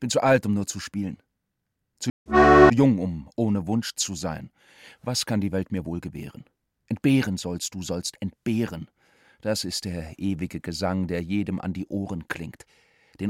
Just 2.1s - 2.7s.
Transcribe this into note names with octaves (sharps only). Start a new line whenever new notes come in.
D2 D3 A3 F#4